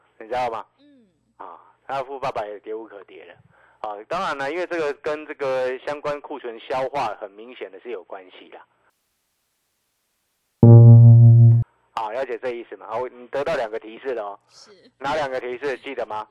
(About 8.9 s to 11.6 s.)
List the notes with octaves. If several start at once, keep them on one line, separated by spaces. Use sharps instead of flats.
A#2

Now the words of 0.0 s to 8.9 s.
你知道吗？嗯，啊，他的富爸爸也跌无可跌了。啊，当然了，因为这个跟这个相关库存消化很明显的是有关系的。